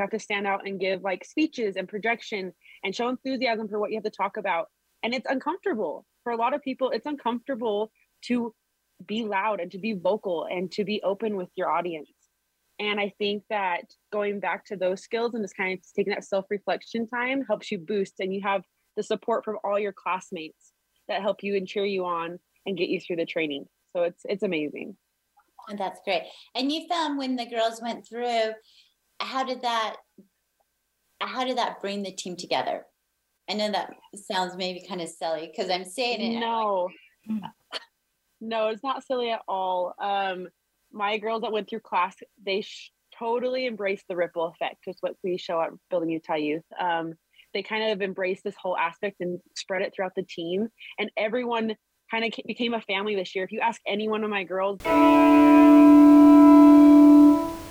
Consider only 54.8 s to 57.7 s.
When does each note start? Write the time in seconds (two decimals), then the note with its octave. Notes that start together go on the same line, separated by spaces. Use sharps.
54.86 D4 E4 A4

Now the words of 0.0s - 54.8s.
have to stand out and give like speeches and projection and show enthusiasm for what you have to talk about. And it's uncomfortable. For a lot of people, it's uncomfortable to be loud and to be vocal and to be open with your audience. And I think that going back to those skills and just kind of taking that self reflection time helps you boost, and you have the support from all your classmates that help you and cheer you on and get you through the training. So it's it's amazing. And that's great. And you found when the girls went through, how did that how did that bring the team together? I know that sounds maybe kind of silly because I'm saying it. No, no, it's not silly at all. Um, my girls that went through class, they sh- totally embraced the ripple effect, is what we show at Building Utah Youth. Um, they kind of embraced this whole aspect and spread it throughout the team, and everyone kind of became a family this year. If you ask any one of my girls,